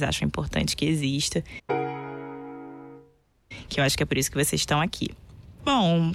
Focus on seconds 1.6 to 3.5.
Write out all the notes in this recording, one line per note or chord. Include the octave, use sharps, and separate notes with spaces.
C#3 E4 G#4 A#4 F#5 D7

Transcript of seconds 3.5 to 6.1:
que eu acho que é por isso que vocês estão aqui. Bom,